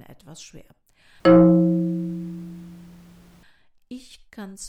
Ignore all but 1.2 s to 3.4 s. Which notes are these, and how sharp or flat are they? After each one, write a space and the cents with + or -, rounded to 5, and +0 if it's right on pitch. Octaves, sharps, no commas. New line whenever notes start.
F3 +0 E4 -15 C5 +40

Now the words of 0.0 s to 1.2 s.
etwas schwer.